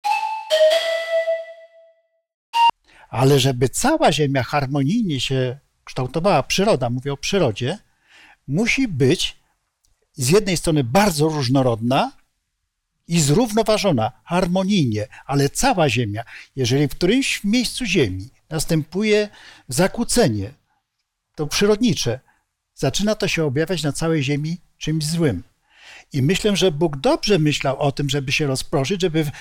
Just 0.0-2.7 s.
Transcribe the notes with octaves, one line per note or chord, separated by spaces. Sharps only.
G#5
A5
D#5
E5
A#5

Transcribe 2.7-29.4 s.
ale żeby cała Ziemia harmonijnie się kształtowała, przyroda, mówię o przyrodzie, musi być z jednej strony bardzo różnorodna i zrównoważona harmonijnie, ale cała Ziemia, jeżeli w którymś miejscu Ziemi następuje zakłócenie, to przyrodnicze, zaczyna to się objawiać na całej Ziemi czymś złym. I myślę, że Bóg dobrze myślał o tym, żeby się rozproszyć, żeby